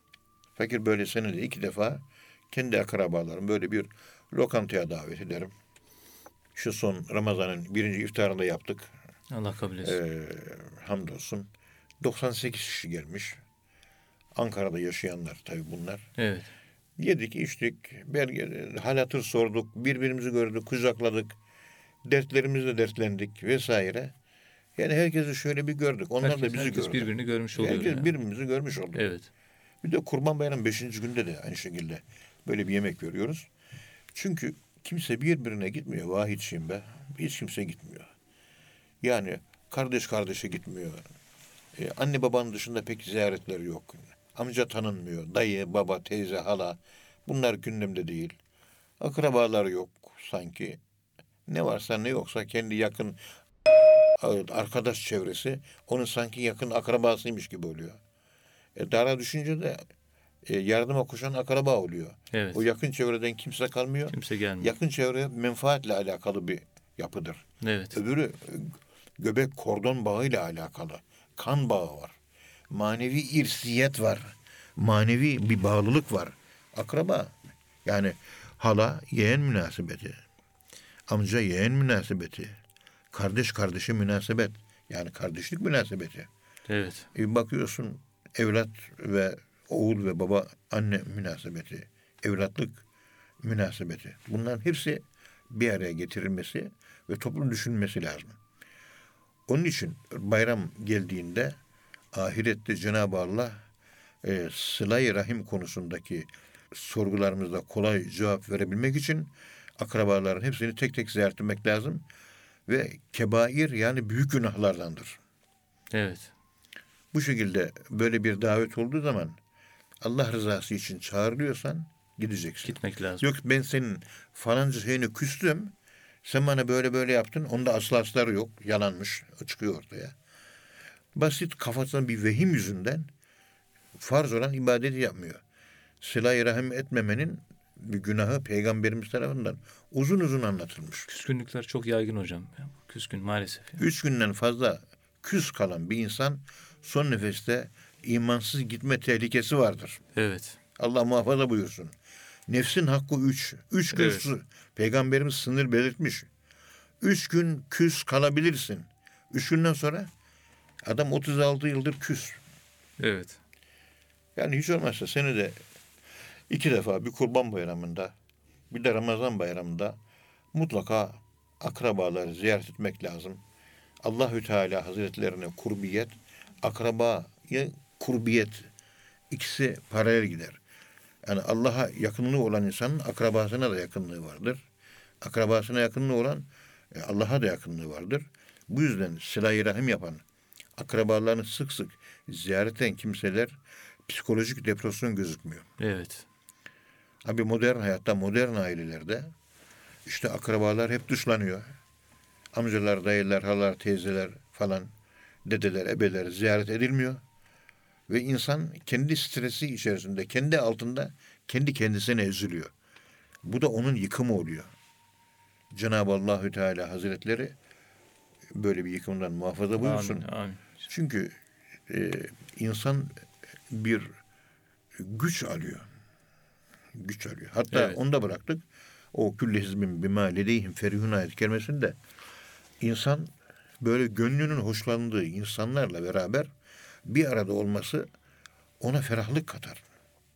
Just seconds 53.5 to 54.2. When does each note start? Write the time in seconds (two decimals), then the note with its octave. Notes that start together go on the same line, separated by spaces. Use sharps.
53.66 D#5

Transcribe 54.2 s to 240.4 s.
arkadaş çevresi onun sanki yakın akrabasıymış gibi oluyor. E, dara düşünce de e, yardıma koşan akraba oluyor. Evet. O yakın çevreden kimse kalmıyor. Kimse gelmiyor. Yakın çevre menfaatle alakalı bir yapıdır. Evet. Öbürü e, göbek kordon bağıyla alakalı. Kan bağı var. Manevi irsiyet var. Manevi bir bağlılık var. Akraba. Yani hala yeğen münasebeti. Amca yeğen münasebeti. Kardeş kardeşe münasebet. Yani kardeşlik münasebeti. Evet. E bakıyorsun evlat ve oğul ve baba anne münasebeti, evlatlık münasebeti. Bunların hepsi bir araya getirilmesi ve toplum düşünmesi lazım. Onun için bayram geldiğinde ahirette Cenab-ı Allah e, sıla-i rahim konusundaki sorgularımızda kolay cevap verebilmek için akrabaların hepsini tek tek ziyaret etmek lazım. Ve kebair yani büyük günahlardandır. Evet. Bu şekilde böyle bir davet olduğu zaman Allah rızası için çağrılıyorsan gideceksin. Gitmek lazım. Yok ben senin falanca şeyini küstüm. Sen bana böyle böyle yaptın. Onda aslı asları yok. Yalanmış. Çıkıyor ortaya. Basit kafasından bir vehim yüzünden farz olan ibadeti yapmıyor. Sıla-i rahim etmemenin bir günahı peygamberimiz tarafından uzun uzun anlatılmış. Küskünlükler çok yaygın hocam. Küskün maalesef. ya. Üç günden fazla küs kalan bir insan son nefeste imansız gitme tehlikesi vardır. Evet. Allah muhafaza buyursun. Nefsin hakkı üç. Üç gün Evet. Peygamberimiz sınır belirtmiş. Üç gün küs kalabilirsin. Üç günden sonra adam 36 yıldır küs. Evet. Yani hiç olmazsa seni de iki defa bir kurban bayramında bir de Ramazan bayramında mutlaka akrabaları ziyaret etmek lazım. Allahü Teala Hazretlerine kurbiyet, akrabaya kurbiyet ikisi paralel gider. Yani Allah'a yakınlığı olan insanın akrabasına da yakınlığı vardır. Akrabasına yakınlığı olan e, Allah'a da yakınlığı vardır. Bu yüzden silah-i rahim yapan, akrabalarını sık sık ziyaret eden kimseler psikolojik depresyon gözükmüyor. Evet. Abi modern hayatta, modern ailelerde işte akrabalar hep dışlanıyor. Amcalar, dayılar, halalar, teyzeler falan, dedeler, ebeler ziyaret edilmiyor. Ve insan kendi stresi içerisinde, kendi altında kendi kendisine üzülüyor. Bu da onun yıkımı oluyor. Cenab-ı Allahü Teala Hazretleri böyle bir yıkımdan muhafaza buyursun. Amin. Amin. Çünkü e, insan bir güç alıyor. Güç alıyor. Hatta Evet. onu da bıraktık. O külli hizbin bima ledeyhim ferihun ayet kelimesinde insan böyle gönlünün hoşlandığı insanlarla beraber bir arada olması ona ferahlık katar.